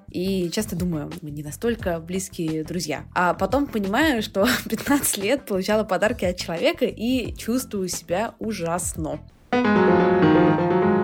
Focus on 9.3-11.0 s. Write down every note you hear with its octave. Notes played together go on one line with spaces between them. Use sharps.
B3
G#3
F#3
F3
F#3
D#3
F3
D#3
F3
F#3
G#3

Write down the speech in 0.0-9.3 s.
И часто думаю, мы не настолько близкие друзья. А потом понимаю, что 15 лет получала подарки от человека и чувствую себя ужасно.